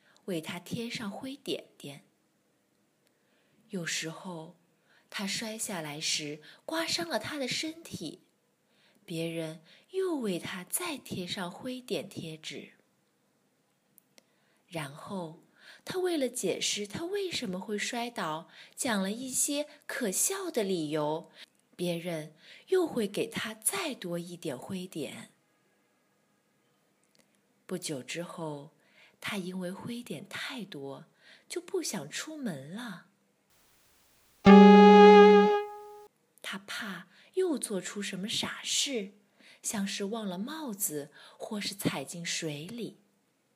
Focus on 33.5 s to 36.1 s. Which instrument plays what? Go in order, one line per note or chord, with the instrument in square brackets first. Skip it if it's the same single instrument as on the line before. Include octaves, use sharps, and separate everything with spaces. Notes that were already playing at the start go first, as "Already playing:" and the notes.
[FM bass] G3 [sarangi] G#4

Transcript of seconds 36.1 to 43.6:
他怕又做出什么傻事，像是忘了帽子，或是踩进水里。